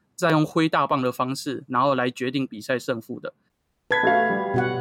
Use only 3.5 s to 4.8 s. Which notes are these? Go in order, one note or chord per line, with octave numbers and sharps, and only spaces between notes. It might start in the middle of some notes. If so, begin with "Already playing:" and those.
B4 A5 G#6 B6
A3 F#4 F5
G3
B2 F#4 F#5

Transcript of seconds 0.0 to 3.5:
在用挥大棒的方式，然后来决定比赛胜负的。